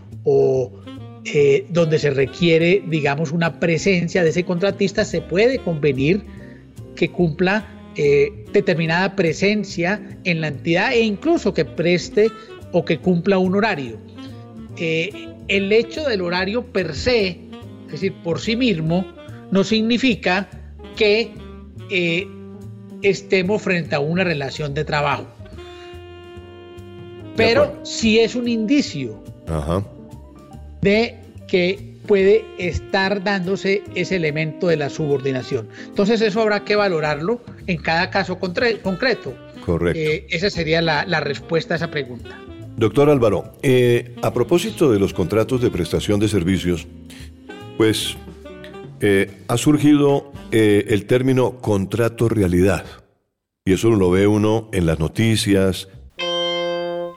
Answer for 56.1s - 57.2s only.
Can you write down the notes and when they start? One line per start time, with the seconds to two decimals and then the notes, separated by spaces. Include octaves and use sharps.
56.21 F3 C5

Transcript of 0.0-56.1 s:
o eh, donde se requiere, digamos, una presencia de ese contratista, se puede convenir que cumpla eh, determinada presencia en la entidad e incluso que preste o que cumpla un horario. Eh, el hecho del horario per se, es decir, por sí mismo, no significa que eh, estemos frente a una relación de trabajo. Pero sí es un indicio de que puede estar dándose ese elemento de la subordinación. Entonces eso habrá que valorarlo en cada caso concreto. Correcto. Eh, esa sería la, respuesta a esa pregunta. Doctor Álvaro, eh, a propósito de los contratos de prestación de servicios, pues eh, ha surgido el término contrato realidad. Y eso lo ve uno en las noticias,